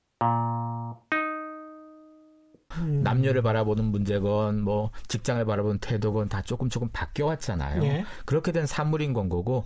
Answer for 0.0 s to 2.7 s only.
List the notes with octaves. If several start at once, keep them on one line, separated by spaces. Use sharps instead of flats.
A#2
D#4